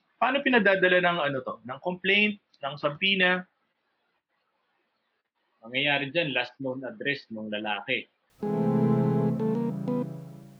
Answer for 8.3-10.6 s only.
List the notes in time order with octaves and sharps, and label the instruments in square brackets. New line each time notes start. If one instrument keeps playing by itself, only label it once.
[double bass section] C3 E3 A3 C4 [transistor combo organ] G#3
[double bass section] C#3 E3 G3 [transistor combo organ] A3
[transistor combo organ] A#3
B3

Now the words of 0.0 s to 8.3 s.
Paano pinadadala ng ano to, ng complaint, ng sampina, mangyayari dyan last known address ng lalaki.